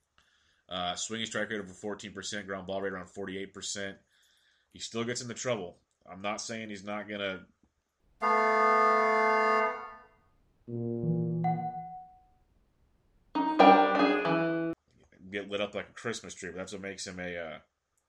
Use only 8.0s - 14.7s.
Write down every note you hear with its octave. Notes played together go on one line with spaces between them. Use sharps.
A3 B3 F5
A#2
E3
F#5
D#4
G3 D4 A#4 G5
D4 G#4
E3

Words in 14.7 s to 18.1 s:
get lit up like a Christmas tree, but that's what makes him a uh,